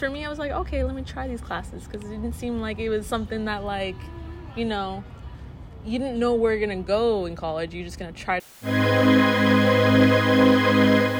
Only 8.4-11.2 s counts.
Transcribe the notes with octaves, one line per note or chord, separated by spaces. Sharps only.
G#2 C4 B4 D#5 C6 G#6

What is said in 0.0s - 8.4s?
for me, I was like, okay, let me try these classes because it didn't seem like it was something that, like, you know, you didn't know where you're gonna go in college. You're just gonna try